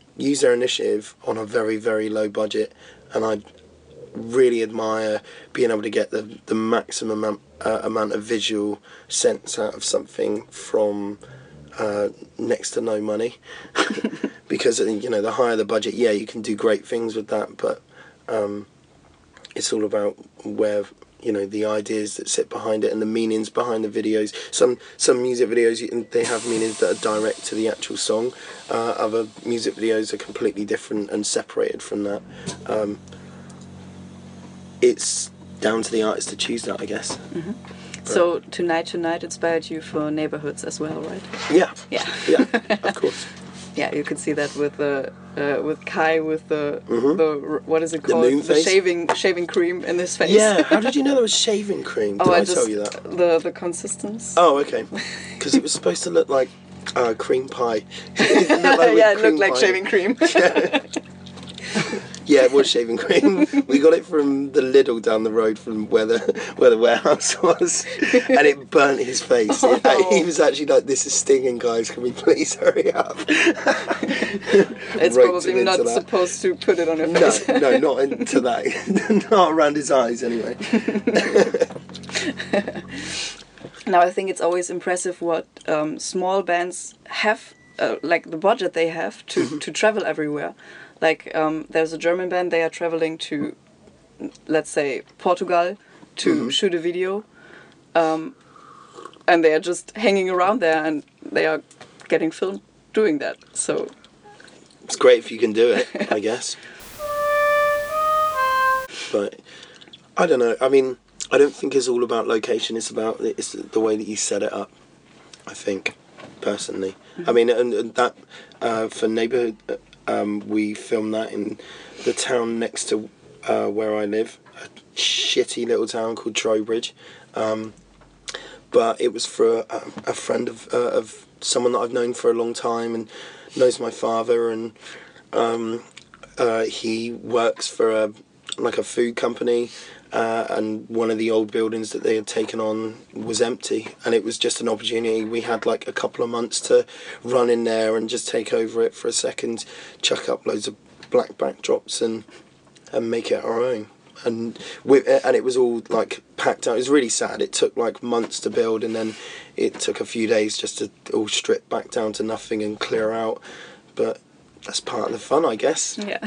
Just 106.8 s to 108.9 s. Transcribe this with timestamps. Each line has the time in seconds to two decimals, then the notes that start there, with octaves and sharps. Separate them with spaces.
107.00 D5
107.90 D#5
108.34 C5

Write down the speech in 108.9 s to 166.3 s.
But I don't know. I mean, I don't think it's all about location. It's about it's the way that you set it up. I think, personally. I mean, and, and that uh, for neighborhood, uh, um, we filmed that in the town next to uh, where I live, a shitty little town called Trowbridge. Um, but it was for a, a friend of uh, of someone that I've known for a long time and knows my father and um, uh, he works for a like a food company uh, and one of the old buildings that they had taken on was empty. And it was just an opportunity. We had like a couple of months to run in there and just take over it for a second chuck up loads of black backdrops and and make it our own. And we, and it was all like packed out. It was really sad. It took like months to build and then it took a few days just to all strip back down to nothing and clear out. But that's part of the fun, I guess. Yeah.